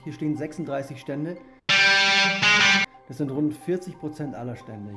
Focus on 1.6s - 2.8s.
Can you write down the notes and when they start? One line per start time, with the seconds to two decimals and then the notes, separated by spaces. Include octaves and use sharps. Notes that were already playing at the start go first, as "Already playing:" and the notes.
1.70 G3
2.44 G#3
2.61 G3